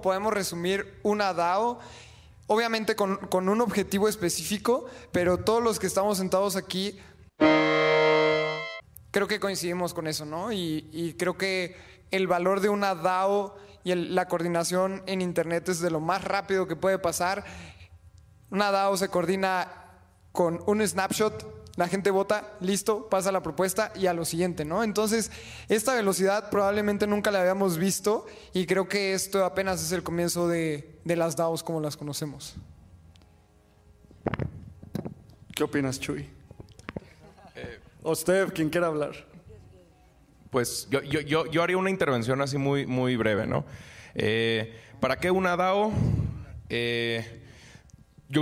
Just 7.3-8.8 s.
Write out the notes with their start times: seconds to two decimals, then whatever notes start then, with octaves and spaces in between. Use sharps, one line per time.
7.41 D#3 D#4 A#4 C#5 E5 C6